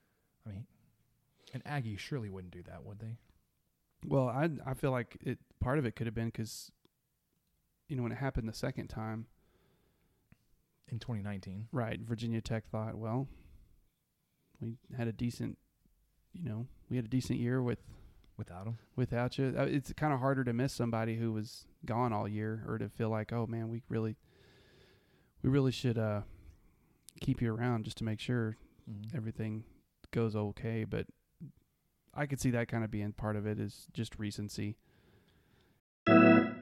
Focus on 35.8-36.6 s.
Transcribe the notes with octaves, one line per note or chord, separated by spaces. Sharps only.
A2 F#3 B3 E4 E5